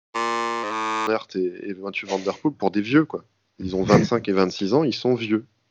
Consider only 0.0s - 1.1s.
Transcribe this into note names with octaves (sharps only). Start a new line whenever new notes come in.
A#2
G#2
A2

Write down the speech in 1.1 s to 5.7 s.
Aert et, et Van Der Poel pour des vieux, quoi. Ils ont 25 et 26 ans, ils sont vieux.